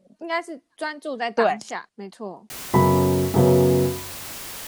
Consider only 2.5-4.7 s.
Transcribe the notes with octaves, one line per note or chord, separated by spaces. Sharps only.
F#2 C#3 F#3 B3 B5
F#2 C#3 F#3 B3